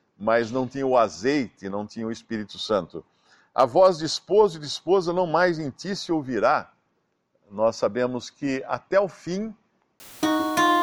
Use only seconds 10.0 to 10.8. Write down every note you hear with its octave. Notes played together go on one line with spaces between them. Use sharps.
D#4 F#4
D#4
D#4 F4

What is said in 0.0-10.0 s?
mas não tinham o azeite, não tinham o Espírito Santo. A voz de esposo e de esposa não mais em ti se ouvirá. Nós sabemos que até o fim